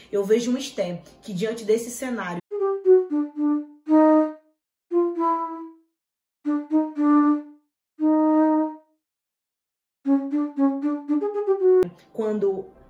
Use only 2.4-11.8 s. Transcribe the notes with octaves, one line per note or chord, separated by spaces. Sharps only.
G#4
G4
F#4
D4
D4
D#4
F4
E4
D4
D#4
D4
D#4
C#4
D4
C#4
D4
D4
G#4
G#4
G4
F#4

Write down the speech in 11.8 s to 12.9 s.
quando